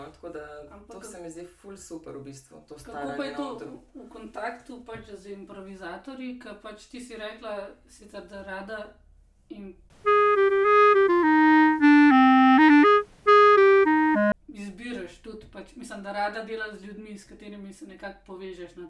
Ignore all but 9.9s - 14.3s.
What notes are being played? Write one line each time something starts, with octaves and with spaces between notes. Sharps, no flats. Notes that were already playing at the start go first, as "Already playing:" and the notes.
G#4
G4
G4
G#4
G4
F4
D#4
D4
C4
D#4
D4
G#4
G#4
G4
D#4
G#3